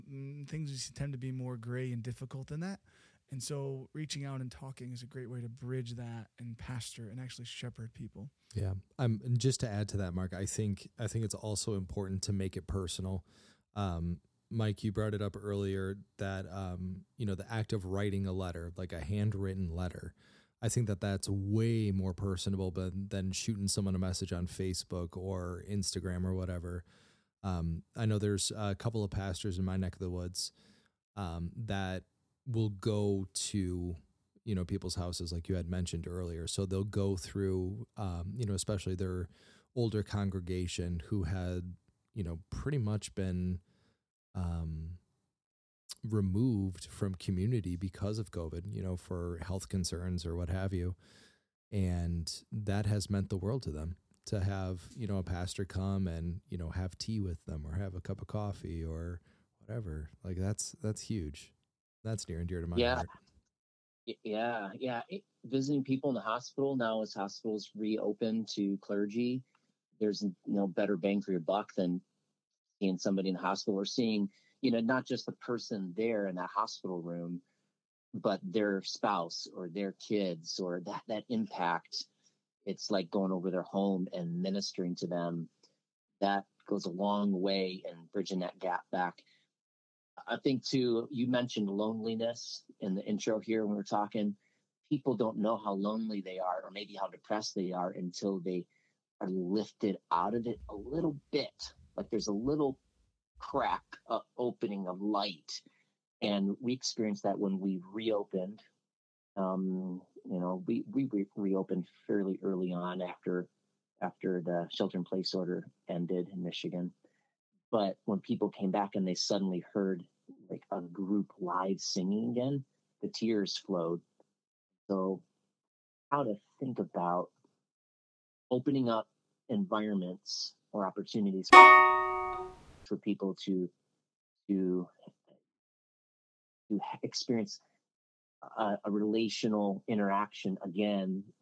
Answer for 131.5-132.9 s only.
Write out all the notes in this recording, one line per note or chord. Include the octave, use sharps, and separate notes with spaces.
F#4 D#5 A#5